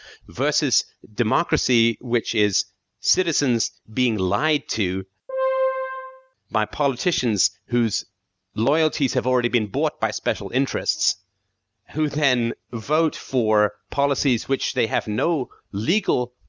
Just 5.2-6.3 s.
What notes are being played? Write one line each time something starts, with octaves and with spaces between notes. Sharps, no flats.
C5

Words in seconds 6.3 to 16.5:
by politicians whose loyalties have already been bought by special interests, who then vote for policies which they have no legal